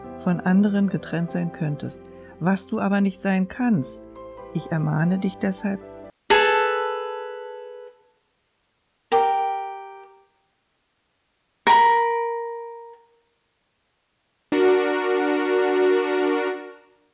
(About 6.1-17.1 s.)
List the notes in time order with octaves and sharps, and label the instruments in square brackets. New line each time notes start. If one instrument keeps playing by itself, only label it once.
[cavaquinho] G#4 A4 B4 A5
G4 A#4
A#4 B5
[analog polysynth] D4 F#4 A#4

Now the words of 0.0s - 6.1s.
von anderen getrennt sein könntest, was du aber nicht sein kannst. Ich ermahne dich deshalb,